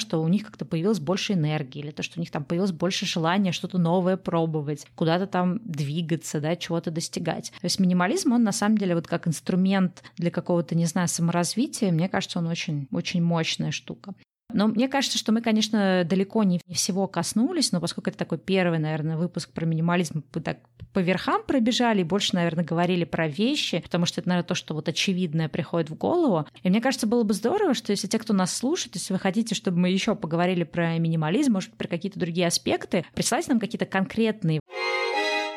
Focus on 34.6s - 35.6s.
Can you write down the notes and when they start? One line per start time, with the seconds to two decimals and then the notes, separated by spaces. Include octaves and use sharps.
34.72 F#4 G#4 A#4 C5 C7
35.14 D#4 G#4 G#5 E6 B6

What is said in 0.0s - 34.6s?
что у них как-то появилось больше энергии, или то, что у них там появилось больше желания что-то новое пробовать, куда-то там двигаться, да, чего-то достигать. То есть минимализм, он на самом деле вот как инструмент для какого-то, не знаю, саморазвития, мне кажется, он очень, очень мощная штука. Но мне кажется, что мы, конечно, далеко не всего коснулись, но поскольку это такой первый, наверное, выпуск про минимализм, мы так по верхам пробежали и больше, наверное, говорили про вещи, потому что это, наверное, то, что вот очевидное приходит в голову. И мне кажется, было бы здорово, что если те, кто нас слушает, если вы хотите, чтобы мы еще поговорили про минимализм, может, про какие-то другие аспекты, присылайте нам какие-то конкретные